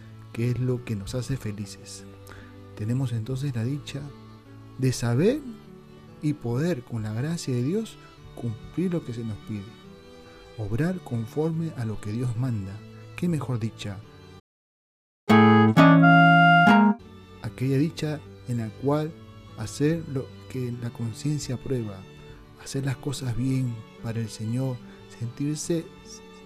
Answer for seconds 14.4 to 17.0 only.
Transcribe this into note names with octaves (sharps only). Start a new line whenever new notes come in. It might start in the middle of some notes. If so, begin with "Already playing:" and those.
A2 A3 G#4
E3 C#4 D4 D#5
F5
G#3 A#3 A#5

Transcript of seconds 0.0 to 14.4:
que es lo que nos hace felices. Tenemos entonces la dicha de saber y poder, con la gracia de Dios, cumplir lo que se nos pide. Obrar conforme a lo que Dios manda. ¿Qué mejor dicha?